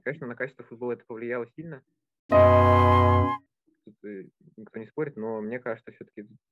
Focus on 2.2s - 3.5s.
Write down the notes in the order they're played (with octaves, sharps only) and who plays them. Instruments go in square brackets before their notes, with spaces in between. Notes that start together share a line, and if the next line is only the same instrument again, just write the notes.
[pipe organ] F#2 [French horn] B2 [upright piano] D#5 [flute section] G#5 B5 C6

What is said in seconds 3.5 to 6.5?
тут э, никто не спорит, но мне кажется, все-таки